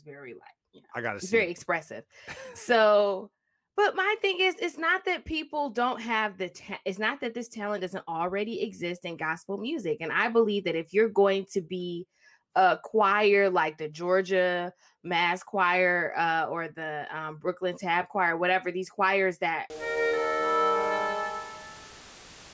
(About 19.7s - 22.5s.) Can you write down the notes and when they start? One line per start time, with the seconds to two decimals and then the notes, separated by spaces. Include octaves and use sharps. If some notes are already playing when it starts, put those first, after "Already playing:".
Already playing: D#3
19.78 D#2 A#4
19.95 A#4
20.10 D#3 A4
20.42 G3
20.73 G#3